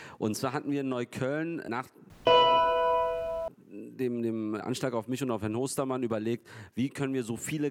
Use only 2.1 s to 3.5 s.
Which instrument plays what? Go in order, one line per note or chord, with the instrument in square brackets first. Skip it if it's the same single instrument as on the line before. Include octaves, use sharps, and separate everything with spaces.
[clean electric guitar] B4 [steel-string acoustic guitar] E5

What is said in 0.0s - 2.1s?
Und zwar hatten wir in Neukölln nach